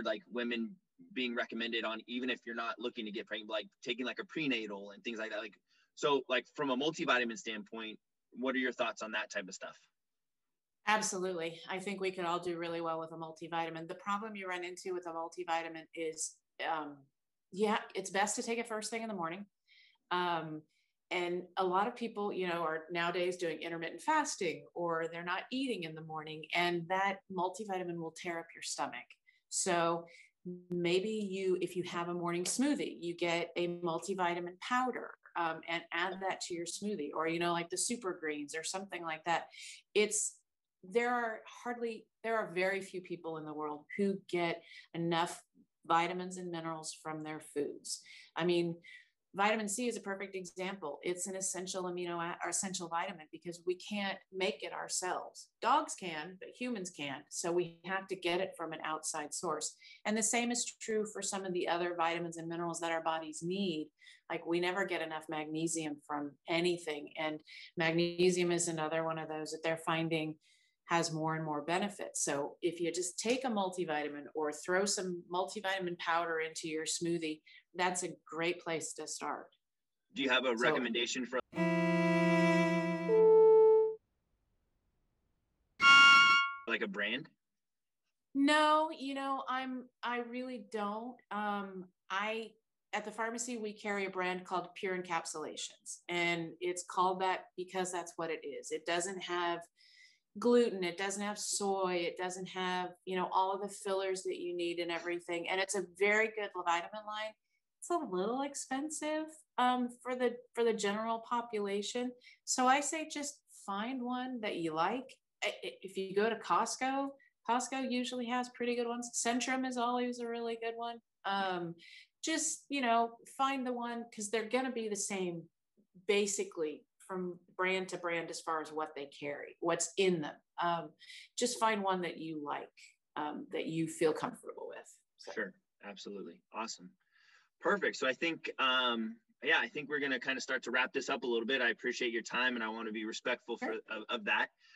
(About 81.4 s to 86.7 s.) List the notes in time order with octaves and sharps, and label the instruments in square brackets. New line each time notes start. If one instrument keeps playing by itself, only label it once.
[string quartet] F3 E4
[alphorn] A4
[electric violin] C#6 F6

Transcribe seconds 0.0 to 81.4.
like women being recommended on even if you're not looking to get pregnant like taking like a prenatal and things like that. Like so like from a multivitamin standpoint what are your thoughts on that type of stuff? Absolutely. I think we could all do really well with a multivitamin. The problem you run into with a multivitamin is um, yeah it's best to take it first thing in the morning. Um, and a lot of people you know are nowadays doing intermittent fasting or they're not eating in the morning and that multivitamin will tear up your stomach. So maybe you if you have a morning smoothie you get a multivitamin powder um, and add that to your smoothie or you know like the super greens or something like that. It's there are hardly there are very few people in the world who get enough vitamins and minerals from their foods. I mean Vitamin C is a perfect example. It's an essential amino or essential vitamin because we can't make it ourselves. Dogs can, but humans can't. So we have to get it from an outside source. And the same is true for some of the other vitamins and minerals that our bodies need. Like we never get enough magnesium from anything. And magnesium is another one of those that they're finding has more and more benefits. So if you just take a multivitamin or throw some multivitamin powder into your smoothie, that's a great place to start. Do you have a so, recommendation for